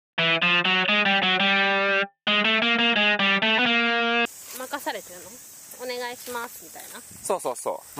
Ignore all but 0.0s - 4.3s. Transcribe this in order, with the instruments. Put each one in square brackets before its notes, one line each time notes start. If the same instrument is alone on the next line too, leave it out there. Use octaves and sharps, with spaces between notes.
[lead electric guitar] E3
F3
F#3
G#3
G3
F#3
G3
G#3
A3
A#3
A#3
G#3
G3
A3
B3
A#3